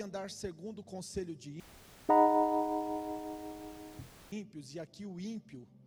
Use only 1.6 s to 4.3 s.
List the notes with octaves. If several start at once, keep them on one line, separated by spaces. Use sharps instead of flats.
D#4 G#4 D#5 F#5 A#5 B5